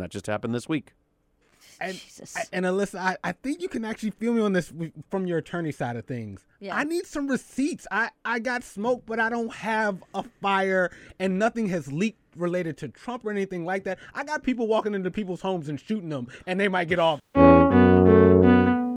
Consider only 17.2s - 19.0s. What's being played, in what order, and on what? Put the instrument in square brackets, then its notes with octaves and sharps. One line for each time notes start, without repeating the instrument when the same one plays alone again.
[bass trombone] E2 [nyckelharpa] C#4
[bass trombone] F#2 [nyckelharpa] B3
[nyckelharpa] A3
B3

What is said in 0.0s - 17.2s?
That just happened this week. And, Jesus. And Ilyssa, I, I think you can actually feel me on this from your attorney side of things. Yeah. I need some receipts. I, I got smoke, but I don't have a fire, and nothing has leaked related to Trump or anything like that. I got people walking into people's homes and shooting them, and they might get off.